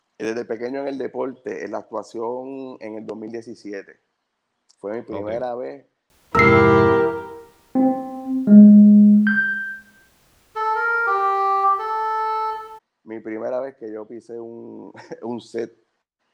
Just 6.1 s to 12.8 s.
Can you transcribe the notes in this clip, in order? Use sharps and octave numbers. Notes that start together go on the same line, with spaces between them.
F2 G#2 C3 E4 G4 A#4 E6 C7
C4
G#3
G6
A4
A#4
G4
A4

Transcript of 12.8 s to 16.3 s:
mi primera vez que yo pisé un, set.